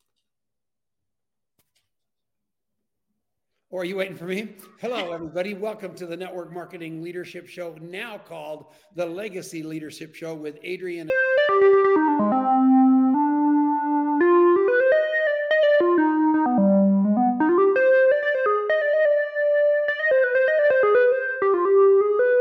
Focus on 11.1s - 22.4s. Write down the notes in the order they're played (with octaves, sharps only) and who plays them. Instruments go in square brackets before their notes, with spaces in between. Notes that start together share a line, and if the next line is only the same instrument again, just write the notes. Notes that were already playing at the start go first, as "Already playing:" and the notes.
Already playing: [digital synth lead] C5
D5
G4
G4
G4
G4
D#4
D4
G#3
C4
D4
F4
G4
B4
C5
D#5
D5
D#5
D5
F4
D#4
D#4
B3
G3
G#3
B3
D#4
F4
G4
C5
D5
D5
C5
G#4
D#5
D5
D#5
D5
D5
D#5
C5
B4
C5
D#5
D5
C5
G#4
B4
C5
G4
F4
G4
G#4
B4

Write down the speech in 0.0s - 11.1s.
Or are you waiting for me? Hello, everybody. Welcome to the Network Marketing Leadership Show, now called the Legacy Leadership Show with Adrian